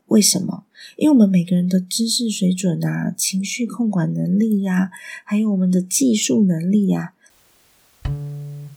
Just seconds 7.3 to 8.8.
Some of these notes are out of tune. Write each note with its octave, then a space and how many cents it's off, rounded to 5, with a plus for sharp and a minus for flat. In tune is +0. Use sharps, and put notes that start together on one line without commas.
D3 -30